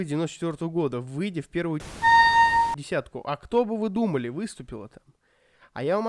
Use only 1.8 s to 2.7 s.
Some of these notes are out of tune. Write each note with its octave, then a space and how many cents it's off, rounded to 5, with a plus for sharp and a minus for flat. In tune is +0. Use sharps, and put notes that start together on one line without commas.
A#5 -15